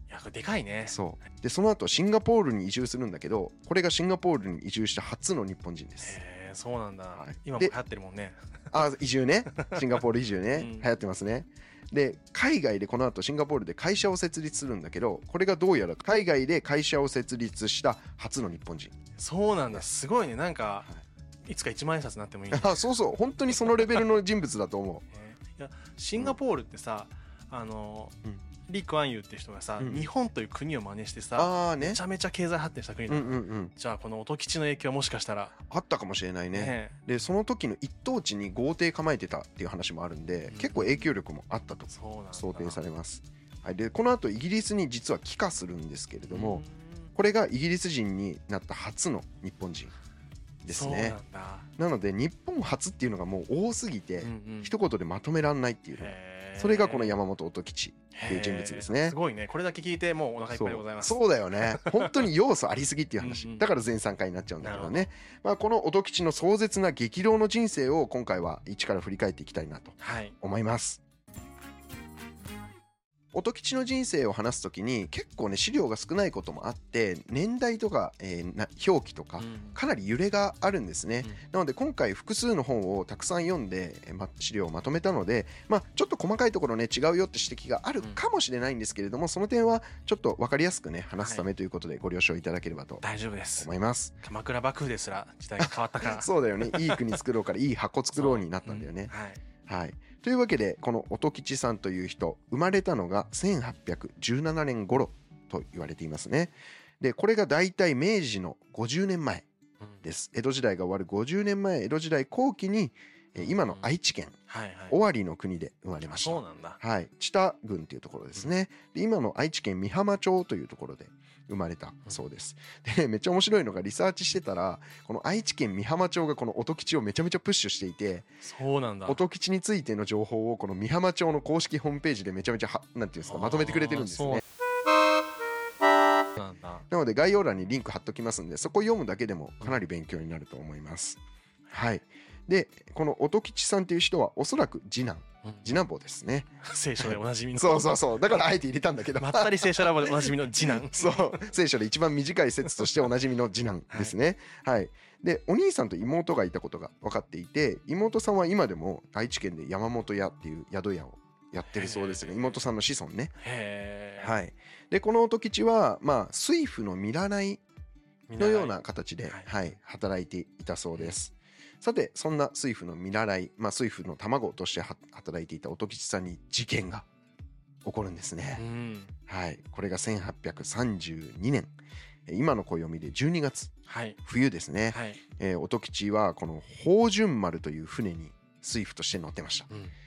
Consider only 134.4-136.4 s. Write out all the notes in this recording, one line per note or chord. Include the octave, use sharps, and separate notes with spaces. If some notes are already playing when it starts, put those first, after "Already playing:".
B4
D#4 C5 C6 C#6 D#6 E6
A#4
D4 G4 E5 A#5 B5